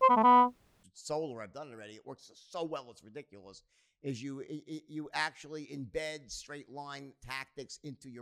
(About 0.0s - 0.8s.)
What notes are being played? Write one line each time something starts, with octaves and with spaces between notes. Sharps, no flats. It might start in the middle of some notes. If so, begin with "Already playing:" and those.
C5
B3
A3
B3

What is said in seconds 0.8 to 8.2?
solar. I've done it already. It works so well; it's ridiculous. Is you you actually embed straight line tactics into your